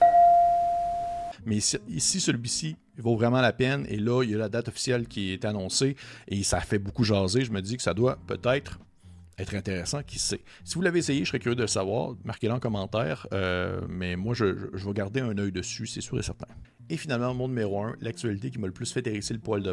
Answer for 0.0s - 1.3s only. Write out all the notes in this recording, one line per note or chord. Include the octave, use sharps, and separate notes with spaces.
F5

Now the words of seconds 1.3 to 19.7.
Mais ici celui-ci, il vaut vraiment la peine. Et là, il y a la date officielle qui est annoncée et ça fait beaucoup jaser. Je me dis que ça doit peut-être être intéressant, qui sait? Si vous l'avez essayé, je serais curieux de savoir. Marquez-le en commentaire. Euh, mais moi, je, vais garder un œil dessus, c'est sûr et certain. Et finalement, mon numéro 1, l'actualité qui m'a le plus fait hérisser le poil de